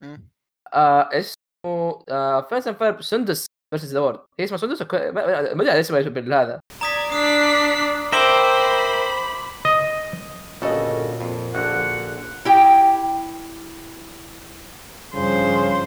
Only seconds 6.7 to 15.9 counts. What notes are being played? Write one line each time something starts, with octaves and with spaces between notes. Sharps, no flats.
D5 A#5 D#6 G#6 B6
D4 D#6 B6 C7
A#4 C5 E5 G5 B5 C6 D6 F#7
D#5
G1 A#2 C#3 F#4 A4 A#4 D#5
F2
A#1 D3 F#4 F#5
E4 G4 G5
G2 C#3 F3 C5